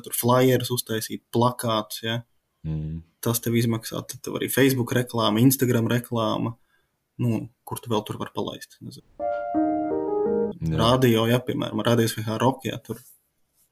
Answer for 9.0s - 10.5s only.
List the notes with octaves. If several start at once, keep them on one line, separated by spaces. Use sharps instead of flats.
D5 F5
D#4
G4 A#4
G#4
G#3 A#4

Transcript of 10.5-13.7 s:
Radio, ja, piemēram, radies vai kā rokijā, tur